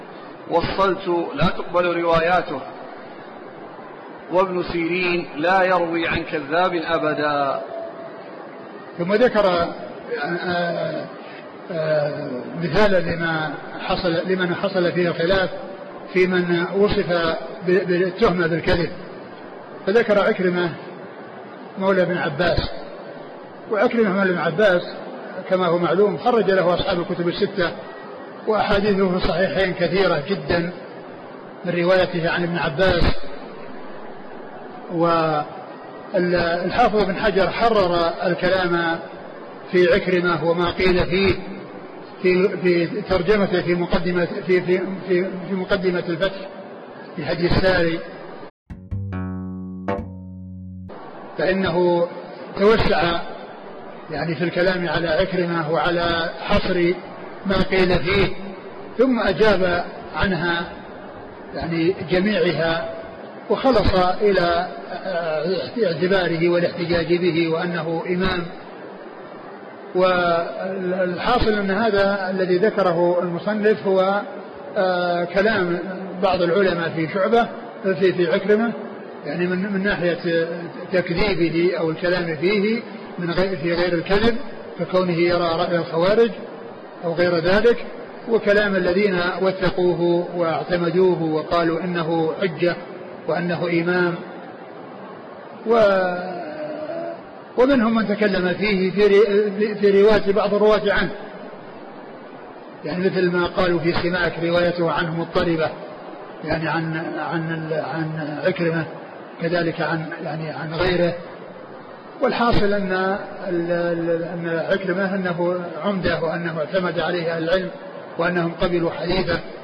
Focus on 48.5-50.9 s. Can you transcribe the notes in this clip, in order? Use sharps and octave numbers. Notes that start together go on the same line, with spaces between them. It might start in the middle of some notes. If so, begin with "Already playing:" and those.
F#2
G2
F#2
G2
F#2